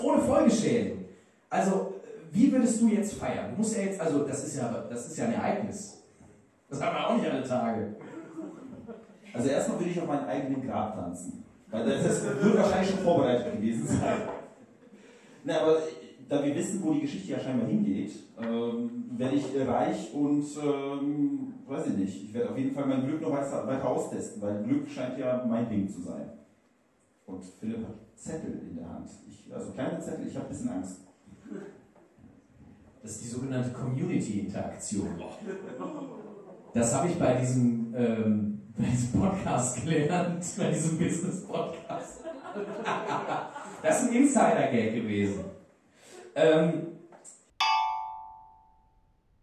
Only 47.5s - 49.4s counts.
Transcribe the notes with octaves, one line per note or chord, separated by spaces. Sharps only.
F#5 G5 A5 B5 C#6 D6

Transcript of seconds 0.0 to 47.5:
ohne Folgeschäden? Also, wie würdest du jetzt feiern? Du musst ja jetzt, also das ist ja, das ist ja ein Ereignis. Das haben wir auch nicht alle Tage. Also erstmal würde ich auf meinen eigenen Grab tanzen. Weil das wird wahrscheinlich schon vorbereitet gewesen sein. Na, aber da wir wissen, wo die Geschichte ja scheinbar hingeht, ähm, werde ich reich und ähm, weiß ich nicht. Ich werde auf jeden Fall mein Glück noch weiter, weiter austesten, weil Glück scheint ja mein Ding zu sein. Und Philipp hat Zettel in der Hand. Ich, also kleine Zettel, ich habe ein bisschen Angst. Das ist die sogenannte Community-Interaktion. Das habe ich bei diesem, ähm, bei diesem Podcast gelernt, bei diesem Business-Podcast. das ist ein Insider-Gag gewesen. Ähm,